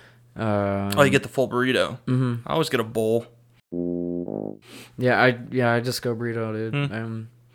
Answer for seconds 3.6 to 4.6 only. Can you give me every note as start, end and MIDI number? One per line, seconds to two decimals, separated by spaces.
3.72 4.22 41
4.26 4.48 32